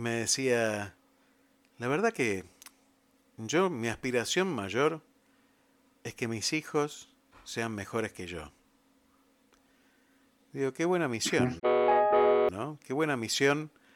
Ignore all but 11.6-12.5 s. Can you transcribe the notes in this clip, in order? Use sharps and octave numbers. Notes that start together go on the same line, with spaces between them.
B2 G#4
D#5 G#5
B2 G#4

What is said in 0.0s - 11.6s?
me decía, la verdad que yo, mi aspiración mayor es que mis hijos sean mejores que yo. Digo, qué buena misión,